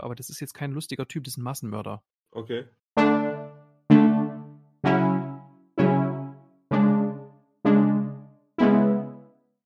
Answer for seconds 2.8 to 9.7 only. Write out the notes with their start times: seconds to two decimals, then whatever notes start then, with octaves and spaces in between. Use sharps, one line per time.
2.97 D3 A3 D4
3.90 D3 A3 D4
4.84 C#3 F#3 C#4 E4
5.78 C#3 F#3 C#4 E4
6.71 C#3 G#3 D4
7.65 C#3 G#3 D4
8.58 C#3 G#3 B3 E4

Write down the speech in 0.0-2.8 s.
Aber das ist jetzt kein lustiger Typ, das ist ein Massenmörder. Okay.